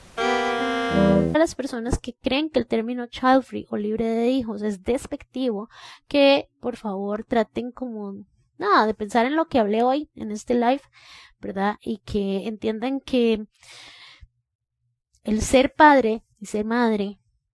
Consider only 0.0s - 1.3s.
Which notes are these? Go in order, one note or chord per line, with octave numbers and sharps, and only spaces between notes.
A#3 B3 G4
C4
E2 G3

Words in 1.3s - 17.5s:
a las personas que creen que el término child free o libre de hijos es despectivo, que por favor traten como nada de pensar en lo que hablé hoy en este live, ¿verdad? Y que entiendan que el ser padre y ser madre